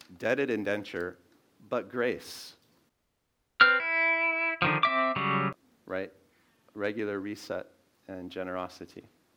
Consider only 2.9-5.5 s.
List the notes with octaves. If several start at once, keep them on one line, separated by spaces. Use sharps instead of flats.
C4 B4 F6
E4
D3 D#3 F3
C4 E5 D6
C#3 F#3 G3